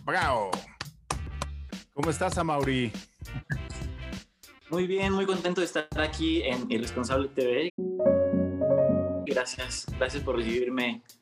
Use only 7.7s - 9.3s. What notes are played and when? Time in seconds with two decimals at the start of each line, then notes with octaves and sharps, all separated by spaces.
7.78 F#3
7.99 D#5
8.06 F#2 C#5
8.33 F#2
8.61 C#3 D#5
8.70 C#5
8.78 D#5
8.89 F#2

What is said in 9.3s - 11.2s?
Gracias, gracias por recibirme